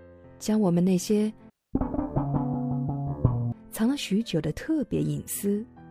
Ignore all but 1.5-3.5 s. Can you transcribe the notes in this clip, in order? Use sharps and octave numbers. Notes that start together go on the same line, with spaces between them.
C4
D2 B3 C#4
C#4
D2 C4 D4
C#3 C4 D4
C#3 B3 C#4
C#3
C#3
C#3
D2
A#2